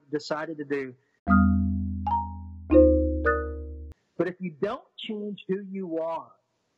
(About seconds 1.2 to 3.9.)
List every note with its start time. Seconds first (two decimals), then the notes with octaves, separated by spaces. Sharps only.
1.27 E2 G3 B3 D#6 F6
2.07 G#5 A#5
2.70 D2 D#4 F4 C5
3.25 A#4 D5 D#6 F#6 A6